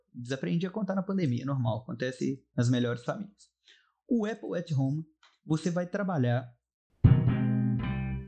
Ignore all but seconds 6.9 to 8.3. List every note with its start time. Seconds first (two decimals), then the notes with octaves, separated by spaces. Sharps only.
7.04 B2 D#3 E3 F#3
7.26 B2 G#3 C4
7.79 C2 G3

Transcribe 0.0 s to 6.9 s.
Desaprendi a contar na pandemia, normal, acontece nas melhores famílias. O Apple at Home, você vai trabalhar